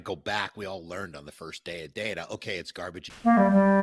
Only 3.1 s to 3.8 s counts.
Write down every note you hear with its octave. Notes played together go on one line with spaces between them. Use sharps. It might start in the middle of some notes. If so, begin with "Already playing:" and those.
A#3
G3
G3